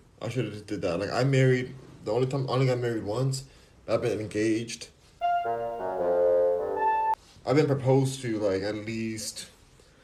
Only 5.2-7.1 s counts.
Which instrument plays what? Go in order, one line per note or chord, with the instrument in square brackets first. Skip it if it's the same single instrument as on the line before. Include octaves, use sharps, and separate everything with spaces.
[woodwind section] F5
A#2
F#2
F2
G2
A5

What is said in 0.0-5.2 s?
I should have just did that. Like I married the only time I only got married once. I've been engaged.